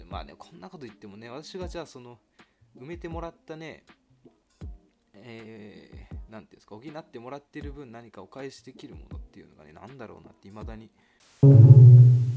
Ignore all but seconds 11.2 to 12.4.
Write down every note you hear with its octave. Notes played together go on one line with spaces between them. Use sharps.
C#3
A2
B2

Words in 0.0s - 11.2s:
まあねこんなこと言ってもね私がじゃあその埋めてもらったねえー何ていうんですか補ってもらってる分何かお返しできるものっていうのがね何だろうなって未だに